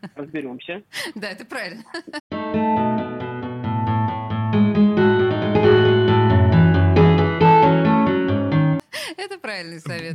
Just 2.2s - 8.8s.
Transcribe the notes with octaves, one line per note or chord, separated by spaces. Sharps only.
A3 D#4
A3
B2
B2
B2
B2
A2
A2
A2
A2
G#3
G#3
A2 F#4
A2
D#4
G#3
G#4
A2 F#4
G#3
A2
F#2
E3
F#2
E3 G#4
E3 G#4
E3 A4
F#3 C#4
A3
F#3
G#2
D#3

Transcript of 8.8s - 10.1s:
Это правильный совет.